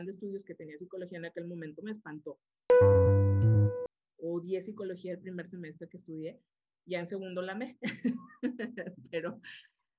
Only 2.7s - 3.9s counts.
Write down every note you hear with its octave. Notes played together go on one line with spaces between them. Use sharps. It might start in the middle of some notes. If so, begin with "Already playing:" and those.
Already playing: B4
G2
F#2
G2
A2
G#2